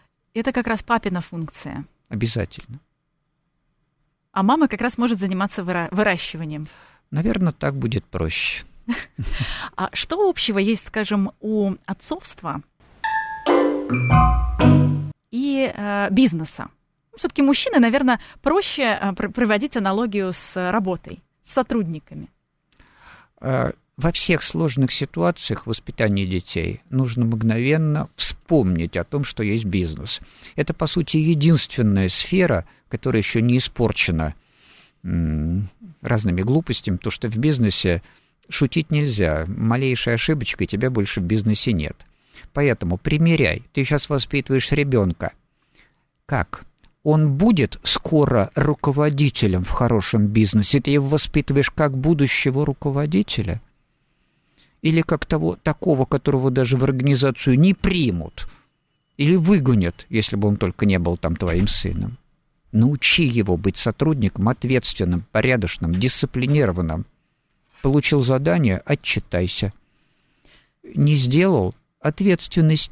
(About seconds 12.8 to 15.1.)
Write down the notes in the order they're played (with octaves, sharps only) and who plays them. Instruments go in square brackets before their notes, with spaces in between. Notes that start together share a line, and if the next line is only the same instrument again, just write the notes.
[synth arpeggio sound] A5 G#6 A6
D4 F4 G4 A4 B4 C5
B2 D7
A#1 D#2 F#5 C6 D6 D#6
G2 D3 B3 D#4